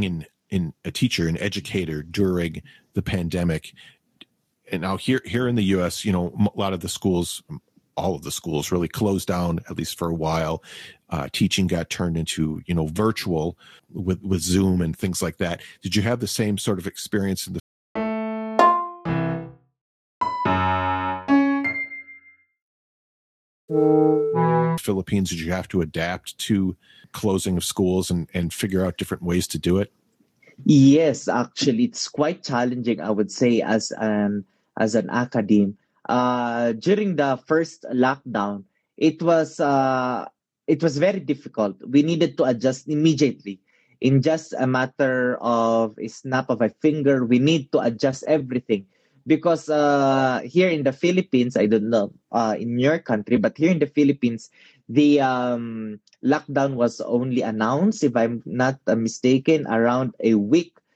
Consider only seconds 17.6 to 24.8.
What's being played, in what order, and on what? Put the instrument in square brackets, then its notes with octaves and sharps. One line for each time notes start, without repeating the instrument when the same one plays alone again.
[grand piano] A3
[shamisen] F4
[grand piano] C2 E3
[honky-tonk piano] B5
F#2
C#4
C7
[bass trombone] D#3 [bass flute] A4
[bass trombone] B2 [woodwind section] E3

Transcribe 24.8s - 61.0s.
Philippines? Did you have to adapt to closing of schools and and figure out different ways to do it? Yes, actually, it's quite challenging. I would say as an as an academe. Uh, during the first lockdown, it was uh, it was very difficult. We needed to adjust immediately. In just a matter of a snap of a finger, we need to adjust everything. Because uh, here in the Philippines, I don't know uh, in your country, but here in the Philippines, the um, lockdown was only announced, if I'm not mistaken, around a week.